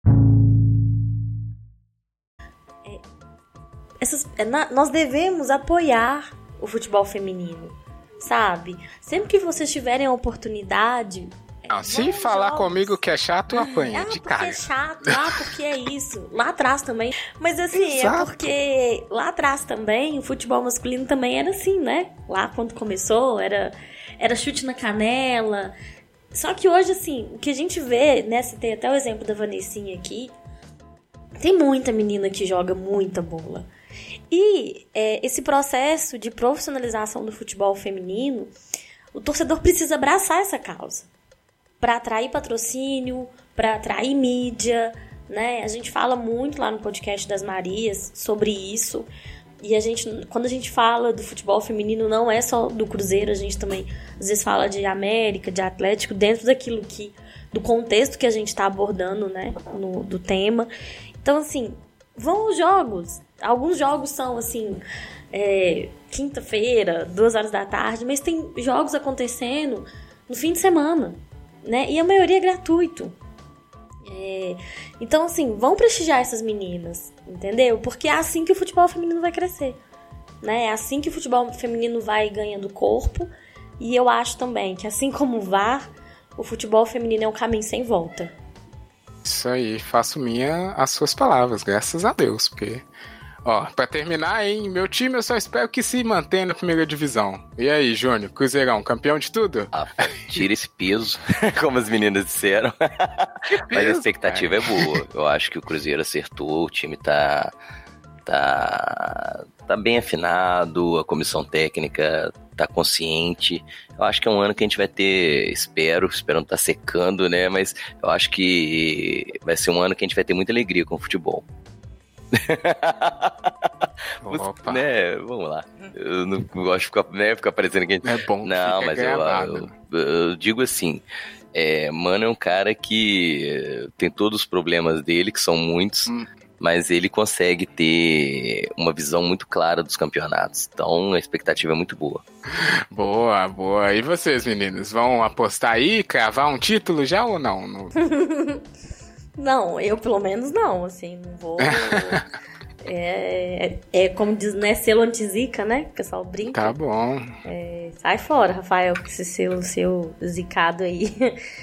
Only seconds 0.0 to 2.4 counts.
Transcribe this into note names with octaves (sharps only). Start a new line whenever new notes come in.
A1 A2 C#3